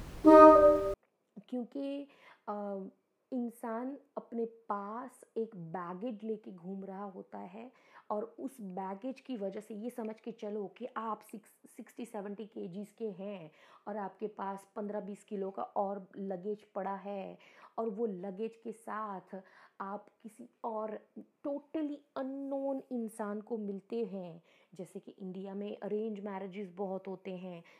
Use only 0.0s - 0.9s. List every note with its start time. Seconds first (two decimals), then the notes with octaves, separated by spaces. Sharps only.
0.24 D#4 G4
0.55 D5